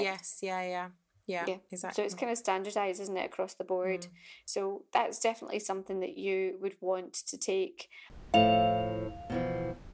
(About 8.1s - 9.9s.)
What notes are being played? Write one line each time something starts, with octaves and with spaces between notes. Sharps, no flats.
A2 F3 E4 F5 F7
B2 E3 F3